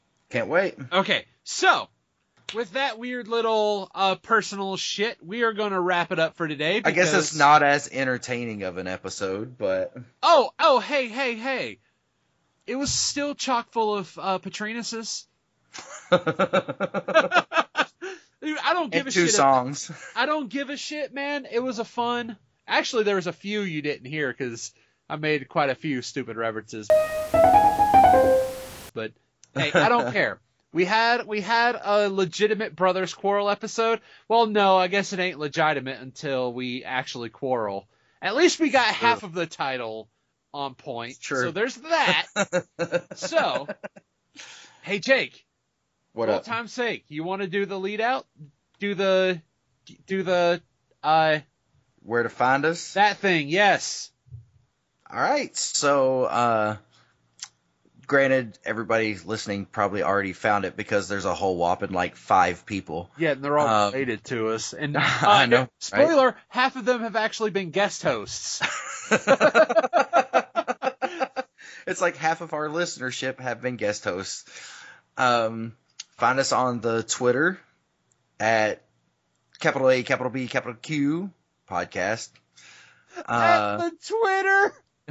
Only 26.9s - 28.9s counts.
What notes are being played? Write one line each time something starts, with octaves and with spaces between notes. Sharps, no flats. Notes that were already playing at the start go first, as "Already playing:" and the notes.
Already playing: D#5
E5
F#5
G#5
G#5
G#5
G5
F#5
C5
C5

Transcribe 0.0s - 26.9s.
Can't wait. okay so with that weird little uh personal shit we are gonna wrap it up for today I guess it's not as entertaining of an episode, but oh oh hey hey hey it was still chock full of uh patrinuses Dude, I don't give and a two shit. songs. I don't give a shit, man. It was a fun. Actually, there was a few you didn't hear because I made quite a few stupid references.